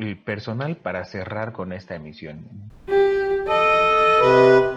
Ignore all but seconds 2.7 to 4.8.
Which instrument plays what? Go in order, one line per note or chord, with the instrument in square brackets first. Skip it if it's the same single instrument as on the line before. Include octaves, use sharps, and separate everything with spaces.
[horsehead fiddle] G4
[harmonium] A4 [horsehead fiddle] D#5
[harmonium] C3 B4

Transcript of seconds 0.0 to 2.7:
personal para cerrar con esta emisión.